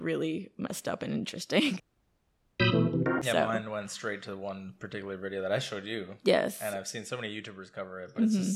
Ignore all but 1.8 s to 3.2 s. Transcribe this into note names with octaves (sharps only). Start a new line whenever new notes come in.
A#2 F#3 B5 D#6 E6 G6
B2 E3 A3
C3 E3
C4 D#4 F4 F#4 A#4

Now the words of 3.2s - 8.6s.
yeah, so, mine went straight to the one particular video that I showed you, yes. and I've seen so many YouTubers cover it, but it's just mm-hmm.